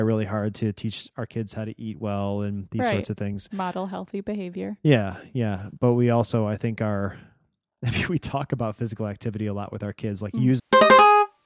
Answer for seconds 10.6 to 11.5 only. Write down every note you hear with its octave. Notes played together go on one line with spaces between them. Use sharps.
C5
D#5
C5
G#4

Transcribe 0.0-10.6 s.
really hard to teach our kids how to eat well and these Right. sorts of things. Model healthy behavior. Yeah, yeah. But we also, I think, are we talk about physical activity a lot with our kids. Like Mm. use